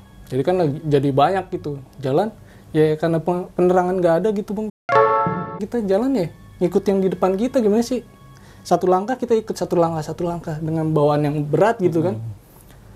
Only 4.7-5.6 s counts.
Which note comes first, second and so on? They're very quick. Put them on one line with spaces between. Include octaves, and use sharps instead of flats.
F5 C#5 A4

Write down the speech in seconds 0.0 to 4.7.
jadi kan lagi jadi banyak gitu jalan ya karena pen- penerangan nggak ada gitu bang.